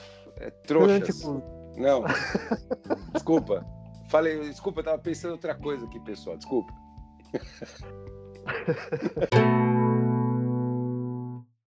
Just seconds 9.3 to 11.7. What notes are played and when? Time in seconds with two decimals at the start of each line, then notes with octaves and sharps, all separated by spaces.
9.32 B2 A3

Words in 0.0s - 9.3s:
é trouxas. Cânticos... Não. desculpa. Falei, desculpa, eu tava pensando em outra coisa aqui, pessoal. Desculpa.